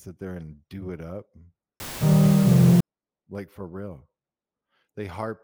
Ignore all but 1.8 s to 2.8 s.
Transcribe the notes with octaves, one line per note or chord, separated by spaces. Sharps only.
D#3 G3
C3 F3